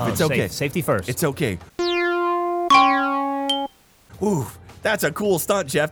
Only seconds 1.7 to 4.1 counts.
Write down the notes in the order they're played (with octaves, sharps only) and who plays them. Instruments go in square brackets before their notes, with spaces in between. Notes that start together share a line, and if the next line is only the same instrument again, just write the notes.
[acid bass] F4
[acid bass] C#4 [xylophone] G5 C6 C#6
[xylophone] G7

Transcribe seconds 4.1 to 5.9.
Oof. That's a cool stunt, Jeff.